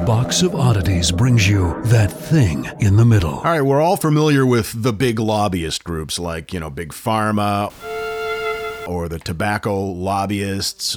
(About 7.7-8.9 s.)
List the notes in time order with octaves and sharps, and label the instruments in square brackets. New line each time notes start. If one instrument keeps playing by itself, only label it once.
[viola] A4 F5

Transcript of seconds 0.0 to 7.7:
box of oddities brings you that thing in the middle. All right, we're all familiar with the big lobbyist groups like, you know, Big Pharma